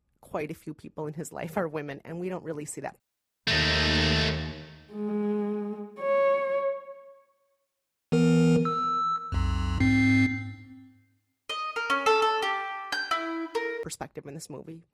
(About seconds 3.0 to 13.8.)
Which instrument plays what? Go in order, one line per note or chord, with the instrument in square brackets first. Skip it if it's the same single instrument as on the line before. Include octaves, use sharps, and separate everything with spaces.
[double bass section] D#2 [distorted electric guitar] A3 D#4
[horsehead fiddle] G#3
C#5
[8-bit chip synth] E3 B3 A#4
E6
B1 F2
G#2 C4 C7
[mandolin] D#5
A#4
C#4
A4
A4
G4
G6
E4
A#4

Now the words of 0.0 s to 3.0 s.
quite a few people in his life are women, and we don't really see that